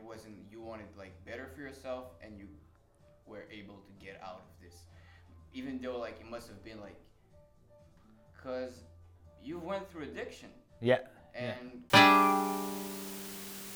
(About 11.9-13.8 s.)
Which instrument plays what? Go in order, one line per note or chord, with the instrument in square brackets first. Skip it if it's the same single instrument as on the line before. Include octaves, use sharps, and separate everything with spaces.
[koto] G3 D4 G#4 D5 E5 G5